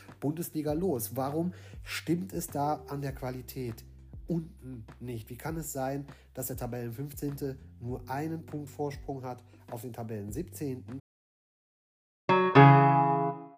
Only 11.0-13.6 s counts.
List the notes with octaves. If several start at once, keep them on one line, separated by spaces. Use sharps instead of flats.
F#3
C#3 E3 G#4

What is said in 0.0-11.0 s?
Bundesliga los? Warum stimmt es da an der Qualität? unten nicht. Wie kann es sein, dass der Tabellen 15. nur einen Punkt Vorsprung hat auf den Tabellen 17.